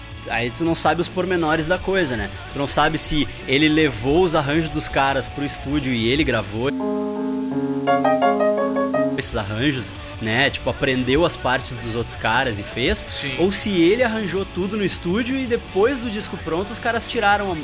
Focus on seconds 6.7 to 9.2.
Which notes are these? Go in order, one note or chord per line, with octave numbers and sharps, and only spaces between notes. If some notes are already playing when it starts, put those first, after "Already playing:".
Already playing: F2
G#3
F2
C#3
F2 C#5 F5
D#5 G5
G#3 C#5 F5
D#5
F2 C#5
C#5
C#3 D#5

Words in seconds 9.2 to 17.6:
esses arranjos, né? Tipo, aprendeu as partes dos outros caras e fez. Sim. Ou se ele arranjou tudo no estúdio e depois do disco pronto os caras tiraram